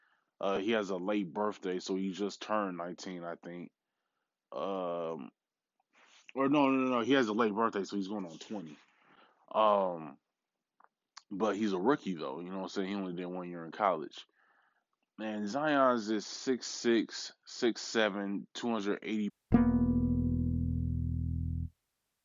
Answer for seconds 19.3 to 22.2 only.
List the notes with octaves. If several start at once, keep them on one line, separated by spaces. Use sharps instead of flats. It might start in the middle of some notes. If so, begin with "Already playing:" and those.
E1 A#3 B3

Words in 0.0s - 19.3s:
Uh, he has a late birthday, so he just turned 19, I think. Um, or no, no, no, he has a late birthday, so he's going on 20. Um, but he's a rookie though, you know what I'm saying? He only did one year in college. Man, Zion's this 6'6, 6'7, 280